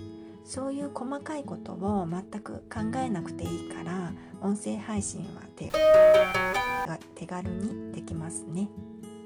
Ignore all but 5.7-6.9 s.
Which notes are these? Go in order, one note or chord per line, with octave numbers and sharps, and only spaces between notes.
D#4 D#5
F#3
F#3 G5
F#3
B3 G5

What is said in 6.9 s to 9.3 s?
手軽にできますね。